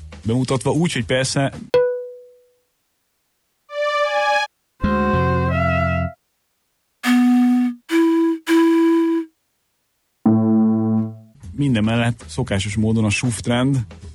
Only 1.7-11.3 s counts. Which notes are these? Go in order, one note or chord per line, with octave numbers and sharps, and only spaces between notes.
B4
D5
G#5
D2 G#3 F#4 C5
F2 C3
E5 F5
B3
E4
E4
A2